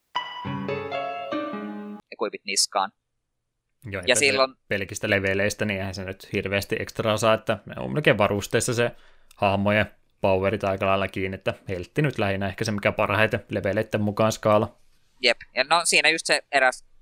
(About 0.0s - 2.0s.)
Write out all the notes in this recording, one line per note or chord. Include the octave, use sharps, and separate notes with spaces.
B5
G2 C#3
G#4 A4 C#5
C#5 E5 F5
D4 D#4 D5
G#3